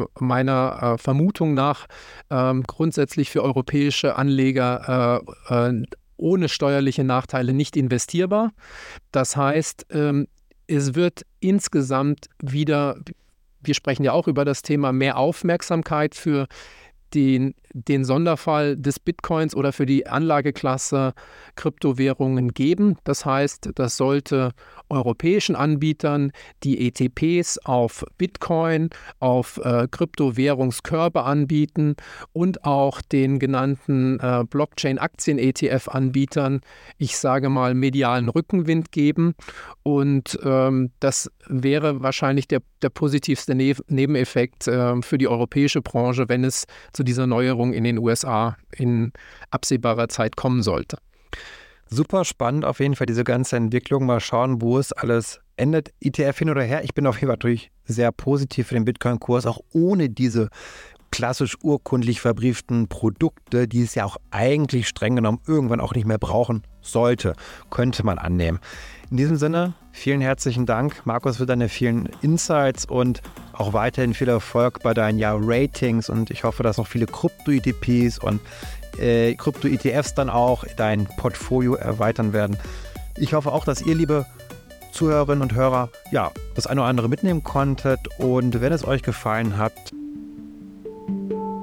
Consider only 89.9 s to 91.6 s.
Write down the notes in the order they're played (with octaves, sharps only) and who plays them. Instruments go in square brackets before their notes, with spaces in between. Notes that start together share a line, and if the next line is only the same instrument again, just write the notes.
[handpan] D4
A3
A3
G3
A4
G3
A4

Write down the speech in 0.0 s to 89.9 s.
meiner äh, Vermutung nach ähm, grundsätzlich für europäische Anleger äh, äh, ohne steuerliche Nachteile nicht investierbar. Das heißt, ähm, es wird insgesamt wieder, wir sprechen ja auch über das Thema mehr Aufmerksamkeit für den, den Sonderfall des Bitcoins oder für die Anlageklasse Kryptowährungen geben. Das heißt, das sollte europäischen Anbietern die ETPs auf Bitcoin, auf äh, Kryptowährungskörbe anbieten und auch den genannten äh, Blockchain-Aktien-ETF-Anbietern, ich sage mal, medialen Rückenwind geben. Und ähm, das wäre wahrscheinlich der, der positivste ne Nebeneffekt äh, für die europäische Branche, wenn es zu dieser Neuerung in den USA in absehbarer Zeit kommen sollte. Super spannend auf jeden Fall diese ganze Entwicklung. Mal schauen, wo es alles endet. ETF hin oder her. Ich bin auf jeden Fall natürlich sehr positiv für den Bitcoin-Kurs, auch ohne diese klassisch urkundlich verbrieften Produkte, die es ja auch eigentlich streng genommen irgendwann auch nicht mehr brauchen sollte, könnte man annehmen. In diesem Sinne, vielen herzlichen Dank, Markus, für deine vielen Insights und auch weiterhin viel Erfolg bei deinen ja, Ratings und ich hoffe, dass noch viele Krypto-ETPs und äh, Krypto-ETFs dann auch dein Portfolio erweitern werden. Ich hoffe auch, dass ihr, liebe Zuhörerinnen und Hörer, ja, das eine oder andere mitnehmen konntet. Und wenn es euch gefallen hat,